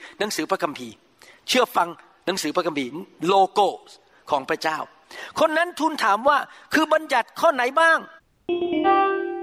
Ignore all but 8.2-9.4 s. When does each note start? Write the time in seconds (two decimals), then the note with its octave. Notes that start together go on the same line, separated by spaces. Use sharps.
8.49 F4
8.61 F4
8.73 D#4
8.85 F4 G4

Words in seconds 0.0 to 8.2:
หนังสือพระคัมภีร์เชื่อฟังหนังสือพระคัมภีร์โลโก้ของพระเจ้าคนนั้นทูลถามว่าคือบัญญัติข้อไหนบ้าง